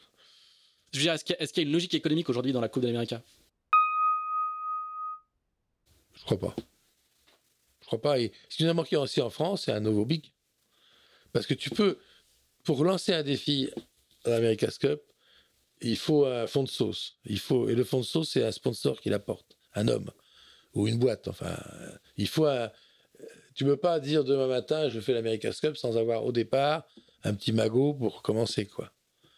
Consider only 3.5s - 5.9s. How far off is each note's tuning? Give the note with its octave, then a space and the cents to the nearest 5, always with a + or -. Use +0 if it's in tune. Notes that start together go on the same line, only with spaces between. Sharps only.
D#6 +10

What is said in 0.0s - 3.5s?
Je veux dire, est-ce qu'il y, y a une logique économique aujourd'hui dans la Coupe de l'Amérique